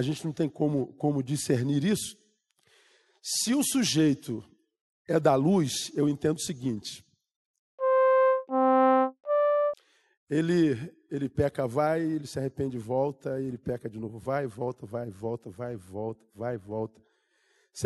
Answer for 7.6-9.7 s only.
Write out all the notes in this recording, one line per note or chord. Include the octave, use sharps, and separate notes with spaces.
C5
C4
D5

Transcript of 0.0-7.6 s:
gente não tem como, como discernir isso. Se o sujeito é da luz, eu entendo o seguinte: